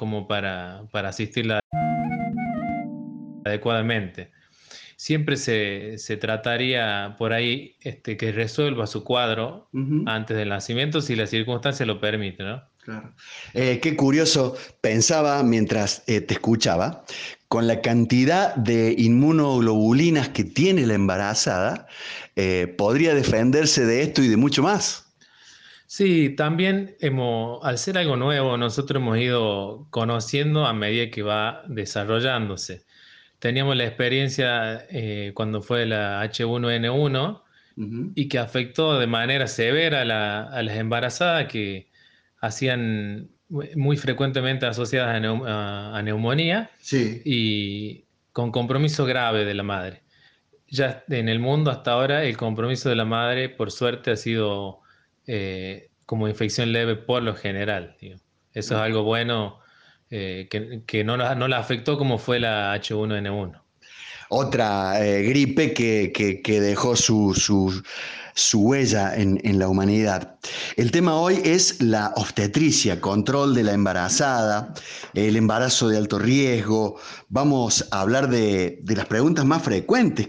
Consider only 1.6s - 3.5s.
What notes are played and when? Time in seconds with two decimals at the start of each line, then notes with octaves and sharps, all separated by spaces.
1.72 D#3 F5
1.81 A#3
1.90 B3
1.99 A#3
2.04 G#5
2.09 F#3 F#5
2.17 G#3 F5
2.33 A#3
2.36 F#5
2.45 B3 F5
2.53 D#5
2.57 D4
2.61 F5
2.69 D4